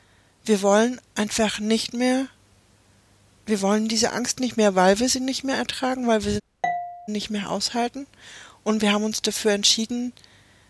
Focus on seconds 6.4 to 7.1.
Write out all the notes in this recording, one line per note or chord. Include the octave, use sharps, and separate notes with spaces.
F5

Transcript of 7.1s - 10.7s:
nicht mehr aushalten. Und wir haben uns dafür entschieden,